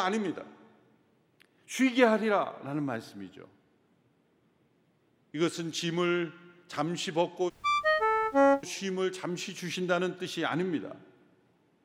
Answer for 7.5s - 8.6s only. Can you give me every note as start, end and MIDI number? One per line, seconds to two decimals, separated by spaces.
7.64 7.78 86
7.85 7.98 75
8.01 8.27 69
8.34 8.53 61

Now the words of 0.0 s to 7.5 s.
아닙니다. 쉬게 하리라라는 말씀이죠. 이것은 짐을 잠시 벗고